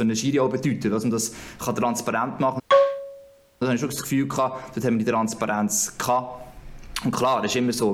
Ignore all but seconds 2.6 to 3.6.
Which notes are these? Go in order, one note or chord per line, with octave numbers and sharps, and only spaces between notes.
C#5 C#6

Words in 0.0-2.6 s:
einen Schiri auch bedeutet, dass man das kann transparent machen kann.